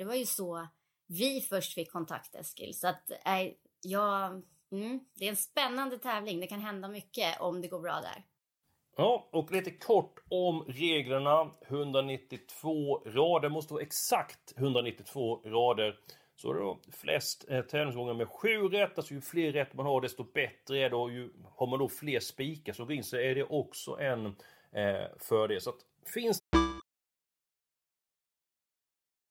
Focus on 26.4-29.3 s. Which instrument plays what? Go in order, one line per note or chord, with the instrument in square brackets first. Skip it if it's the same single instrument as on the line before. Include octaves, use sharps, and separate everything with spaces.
[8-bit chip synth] C2 E4 D6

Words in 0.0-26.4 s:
var ju så vi först fick kontakt Eskil. Så att äh, jag, mm, det är en spännande tävling. Det kan hända mycket om det går bra där. Ja, och lite kort om reglerna. 192 rader, måste vara exakt 192 rader. Så är det då flest eh, tävlingsgångar med sju rätt. Alltså ju fler rätt man har desto bättre är det. Och ju, har man då fler spikar som vinner så är det också en eh, fördel. Så att, finns